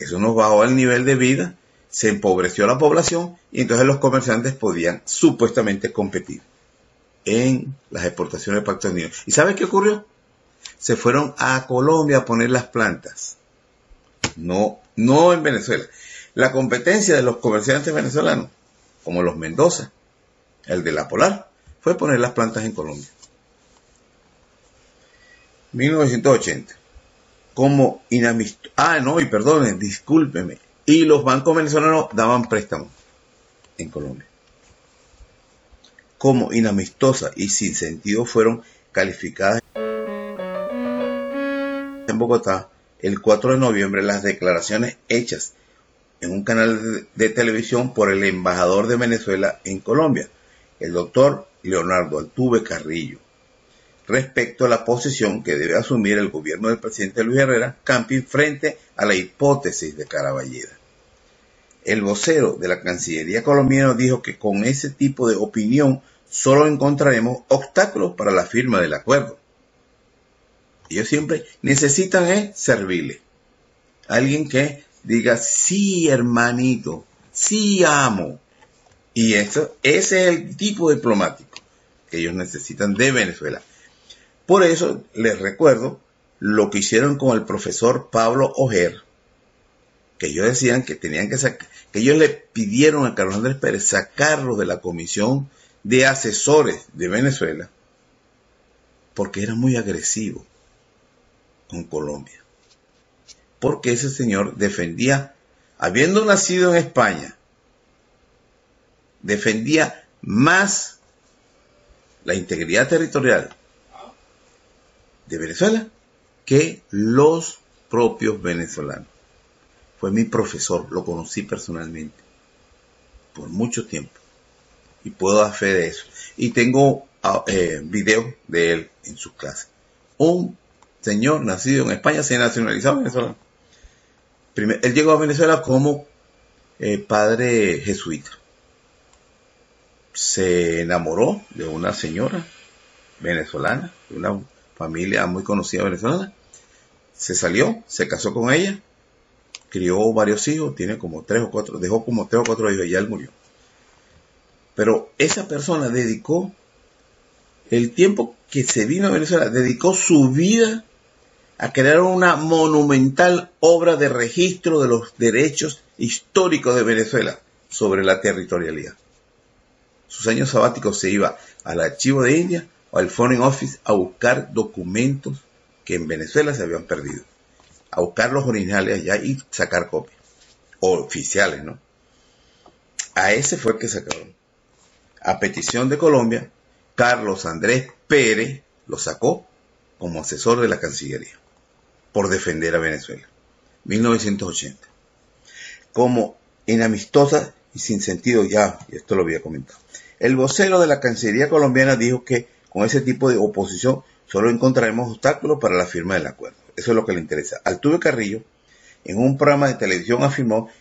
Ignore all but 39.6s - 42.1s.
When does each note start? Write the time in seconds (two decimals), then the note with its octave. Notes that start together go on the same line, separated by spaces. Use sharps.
39.75 A3 C#5
40.07 G#3
40.38 F#3 C#5
40.54 D5
40.69 B3 C#5
40.85 D5
40.97 B4
41.00 C#5
41.32 C#4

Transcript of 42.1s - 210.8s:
en Bogotá el 4 de noviembre las declaraciones hechas en un canal de televisión por el embajador de Venezuela en Colombia, el doctor Leonardo Altuve Carrillo, respecto a la posición que debe asumir el gobierno del presidente Luis Herrera Camping frente a la hipótesis de Caraballeda. El vocero de la Cancillería colombiana dijo que con ese tipo de opinión solo encontraremos obstáculos para la firma del acuerdo. Ellos siempre necesitan es servirle. Alguien que diga, sí, hermanito, sí, amo. Y eso, ese es el tipo diplomático que ellos necesitan de Venezuela. Por eso les recuerdo lo que hicieron con el profesor Pablo Ojer, que ellos decían que tenían que sacar, que ellos le pidieron a Carlos Andrés Pérez sacarlo de la comisión de asesores de Venezuela, porque era muy agresivo con Colombia. Porque ese señor defendía, habiendo nacido en España, defendía más la integridad territorial de Venezuela que los propios venezolanos. Fue mi profesor, lo conocí personalmente por mucho tiempo y puedo dar fe de eso. Y tengo eh, videos de él en sus clases. Un señor nacido en España se nacionalizó venezolano. Primer, él llegó a Venezuela como eh, padre jesuita. Se enamoró de una señora venezolana, de una familia muy conocida venezolana. Se salió, se casó con ella, crió varios hijos, tiene como tres o cuatro, dejó como tres o cuatro hijos y ya él murió. Pero esa persona dedicó el tiempo que se vino a Venezuela, dedicó su vida a crear una monumental obra de registro de los derechos históricos de Venezuela sobre la territorialidad. Sus años sabáticos se iba al archivo de India o al Foreign Office a buscar documentos que en Venezuela se habían perdido, a buscar los originales allá y sacar copias, oficiales, ¿no? A ese fue el que sacaron. A petición de Colombia, Carlos Andrés Pérez lo sacó como asesor de la Cancillería por defender a Venezuela. 1980. Como inamistosa y sin sentido ya, y esto lo había comentado. El vocero de la Cancillería colombiana dijo que con ese tipo de oposición solo encontraremos obstáculos para la firma del acuerdo. Eso es lo que le interesa. Altuve Carrillo, en un programa de televisión, afirmó